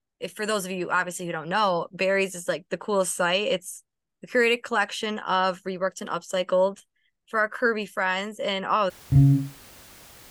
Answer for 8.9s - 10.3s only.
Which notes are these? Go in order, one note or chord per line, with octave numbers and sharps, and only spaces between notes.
C#3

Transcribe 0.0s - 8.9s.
if for those of you obviously who don't know, Berriez is like the coolest site. It's the curated collection of reworked and upcycled for our curvy friends. And oh,